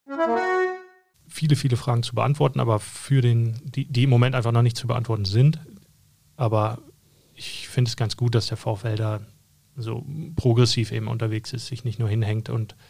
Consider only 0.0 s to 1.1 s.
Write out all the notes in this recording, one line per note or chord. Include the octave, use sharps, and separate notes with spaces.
C#4
E4
A#3
F#4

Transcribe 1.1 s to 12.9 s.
viele, viele Fragen zu beantworten, aber für den, die, die im Moment einfach noch nicht zu beantworten sind. Aber ich finde es ganz gut, dass der VfL da so progressiv eben unterwegs ist, sich nicht nur hinhängt und,